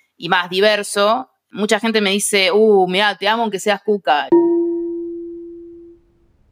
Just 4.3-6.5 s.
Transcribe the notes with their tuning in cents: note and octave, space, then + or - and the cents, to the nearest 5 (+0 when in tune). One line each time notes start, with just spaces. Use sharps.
F4 -45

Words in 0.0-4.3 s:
y más diverso, mucha gente me dice, uh, mira, te amo aunque seas cuca.